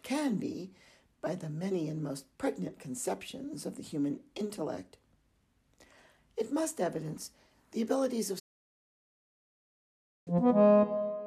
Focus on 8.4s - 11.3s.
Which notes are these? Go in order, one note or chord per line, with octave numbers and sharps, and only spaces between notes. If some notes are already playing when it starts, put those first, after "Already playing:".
F3
B3
G#3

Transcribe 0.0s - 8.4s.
can be by the many and most pregnant conceptions of the human intellect, it must evidence the abilities of